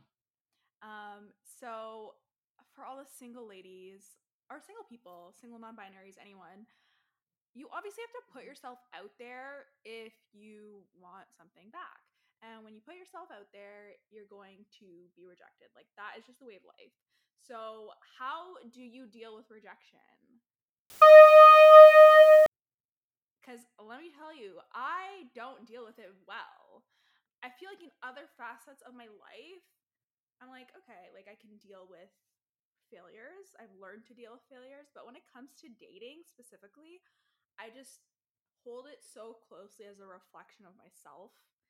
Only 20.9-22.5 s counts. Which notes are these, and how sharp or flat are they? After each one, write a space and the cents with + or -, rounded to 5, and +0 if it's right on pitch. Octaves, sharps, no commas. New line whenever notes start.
D#5 -10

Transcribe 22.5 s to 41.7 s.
Because let me tell you, I don't deal with it well. I feel like in other facets of my life, I'm like, okay, like I can deal with failures. I've learned to deal with failures. But when it comes to dating specifically, I just hold it so closely as a reflection of myself